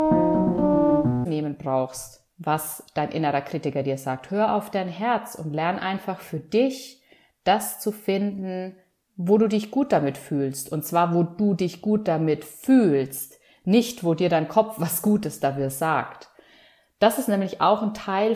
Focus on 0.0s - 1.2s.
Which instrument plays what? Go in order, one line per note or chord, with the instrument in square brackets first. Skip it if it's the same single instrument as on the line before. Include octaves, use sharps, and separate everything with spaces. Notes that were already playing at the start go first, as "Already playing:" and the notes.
Already playing: [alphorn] D#4
[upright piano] F3
F#3
F3
[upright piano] F#3 [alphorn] D4
[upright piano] E3
D#3
B2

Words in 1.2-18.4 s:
nehmen brauchst was dein innerer Kritiker dir sagt. Hör auf dein Herz und lern einfach für dich das zu finden, wo du dich gut damit fühlst. Und zwar, wo du dich gut damit fühlst, nicht wo dir dein Kopf was Gutes dafür sagt. Das ist nämlich auch ein Teil